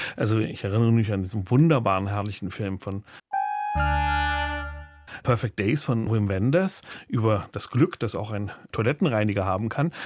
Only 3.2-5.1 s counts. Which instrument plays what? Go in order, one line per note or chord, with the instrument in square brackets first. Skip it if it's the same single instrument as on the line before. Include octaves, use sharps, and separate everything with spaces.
[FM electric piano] G5 [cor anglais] G#5
[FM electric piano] D2 F6 [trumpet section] D4